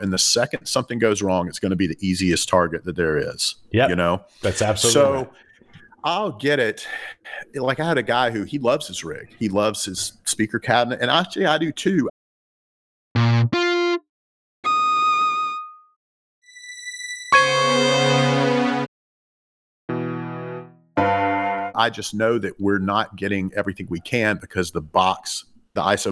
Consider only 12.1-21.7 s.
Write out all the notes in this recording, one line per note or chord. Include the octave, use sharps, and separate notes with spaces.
A#2
F4
D#6
B6
C#3 B3 C5 C#6 G#6 D#7
B2 E3
G2 B4 C5 F5